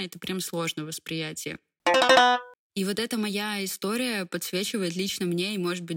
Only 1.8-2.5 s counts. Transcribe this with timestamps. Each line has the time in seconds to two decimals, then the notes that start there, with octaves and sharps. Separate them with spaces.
1.86 F3
1.94 C4
2.02 B3
2.09 C4
2.17 B3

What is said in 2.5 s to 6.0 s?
И вот эта моя история подсвечивает лично мне и, может быть,